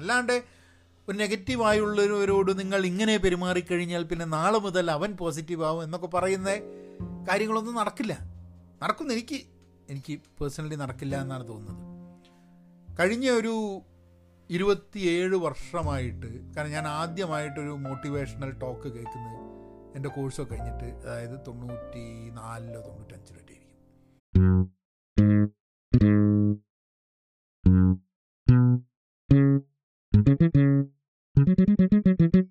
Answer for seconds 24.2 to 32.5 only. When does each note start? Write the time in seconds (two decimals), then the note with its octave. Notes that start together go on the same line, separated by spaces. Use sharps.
24.35 F#2
25.18 G#2
25.94 B2
26.01 G#2
27.66 F#2
28.48 B2
29.31 C#3
30.14 G#2
30.27 C#3
30.40 E3
30.55 C#3
31.37 C#3
31.47 F#3
31.58 F#3
31.68 G#3
31.79 F#3
31.92 G#3
32.06 F#3
32.19 E3
32.34 F#3